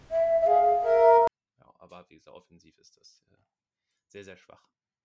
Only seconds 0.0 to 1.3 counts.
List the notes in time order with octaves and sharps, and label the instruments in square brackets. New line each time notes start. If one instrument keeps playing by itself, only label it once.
[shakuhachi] E5
E5
[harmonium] G#4 [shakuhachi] F5
[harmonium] A#4 [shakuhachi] E5